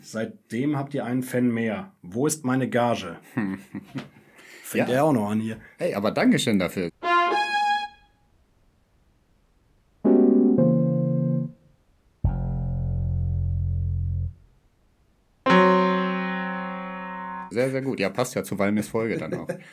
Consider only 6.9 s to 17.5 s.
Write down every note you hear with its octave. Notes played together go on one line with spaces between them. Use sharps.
F4
G#5
G#3 A3 B3 C#4 F#4 G4
C#3 E3 A#3 C5
F1 F2
F#3 C4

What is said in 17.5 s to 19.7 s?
Sehr, sehr gut. Ja, passt ja zu Walmis Folge dann auch.